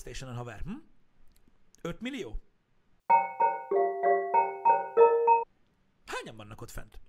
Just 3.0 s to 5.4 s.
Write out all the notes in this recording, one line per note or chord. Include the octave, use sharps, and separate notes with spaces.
C5 G5 A#5
C5 G5 A#5
G4 D5 F5
G4 D5 F5
C5 G5 A#5
C5 G5 A#5
A#4 D#5 A#5
A#5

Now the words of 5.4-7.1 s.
Hányan vannak ott fent?